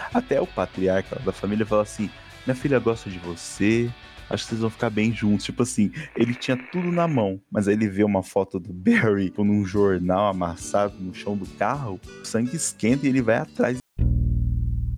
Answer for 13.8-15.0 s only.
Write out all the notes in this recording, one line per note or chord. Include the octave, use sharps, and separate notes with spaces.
D#1 A#1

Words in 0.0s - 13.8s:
Até o patriarca da família fala assim: minha filha gosta de você. Acho que vocês vão ficar bem juntos. Tipo assim, ele tinha tudo na mão, mas aí ele vê uma foto do Barry tipo, num jornal amassado no chão do carro, o sangue esquenta e ele vai atrás